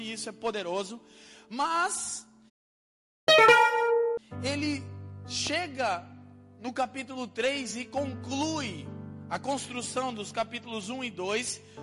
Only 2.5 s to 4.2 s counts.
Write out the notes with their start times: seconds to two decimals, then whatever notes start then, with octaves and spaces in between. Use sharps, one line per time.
3.28 D#5
3.38 A4
3.48 A#4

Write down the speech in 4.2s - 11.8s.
ele chega no capítulo 3 e conclui a construção dos capítulos 1 e 2